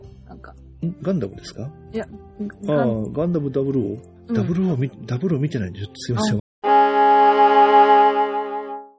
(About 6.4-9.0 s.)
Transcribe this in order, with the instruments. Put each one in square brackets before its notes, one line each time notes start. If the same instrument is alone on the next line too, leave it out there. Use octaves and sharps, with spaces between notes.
[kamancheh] G#3 C#4